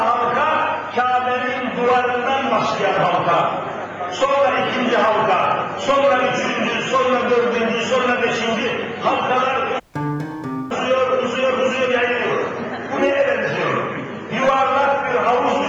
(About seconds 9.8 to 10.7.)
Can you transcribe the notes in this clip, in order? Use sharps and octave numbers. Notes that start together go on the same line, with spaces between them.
D3
D#3
C3